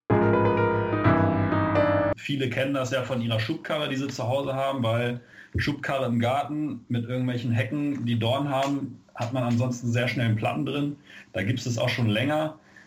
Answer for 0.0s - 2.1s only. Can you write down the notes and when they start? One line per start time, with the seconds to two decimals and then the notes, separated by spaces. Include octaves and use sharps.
0.10 A1 G#2 F3 G#3 G#4
0.21 A#4
0.33 B4
0.45 B4
0.57 A#4
0.93 D#4
1.04 G#1 G2 E3 E4
1.52 D#4
1.75 D4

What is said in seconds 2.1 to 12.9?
Viele kennen das ja von ihrer Schubkarre, die sie zu Hause haben, weil Schubkarre im Garten mit irgendwelchen Hecken, die Dorn haben, hat man ansonsten sehr schnell einen Platten drin. Da gibt es das auch schon länger.